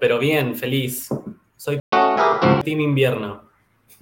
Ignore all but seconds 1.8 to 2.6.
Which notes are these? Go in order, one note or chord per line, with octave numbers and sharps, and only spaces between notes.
A3 C#4 F#4 D#5 F#5
G4 G#4 A#4 B4 E5 G#5
C#2 G#2 F3 C4 F#4